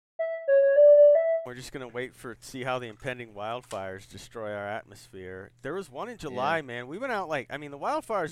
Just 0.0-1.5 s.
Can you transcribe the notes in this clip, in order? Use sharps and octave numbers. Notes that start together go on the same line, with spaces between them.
E5
C#5
C#5
D5
D5
E5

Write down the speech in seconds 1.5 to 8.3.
We're just gonna wait for see how the impending wildfires destroy our atmosphere. There was one in July, Yeah. man. We went out like I mean, the wildfires